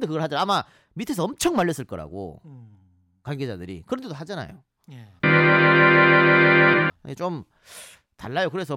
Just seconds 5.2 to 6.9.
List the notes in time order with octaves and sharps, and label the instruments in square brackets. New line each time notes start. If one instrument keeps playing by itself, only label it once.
[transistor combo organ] D#3 G3 C4 F4 B4 D5